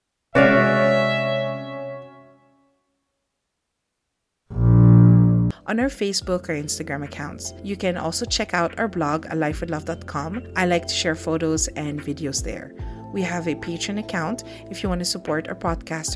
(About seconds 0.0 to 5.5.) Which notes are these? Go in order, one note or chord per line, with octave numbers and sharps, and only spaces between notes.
C3 G#3 C#4 F#4 D5 E5 F5
A#1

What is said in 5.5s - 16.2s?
on our Facebook or Instagram accounts. You can also check out our blog, alifewithlove.com. I like to share photos and videos there. We have a Patreon account if you want to support our podcast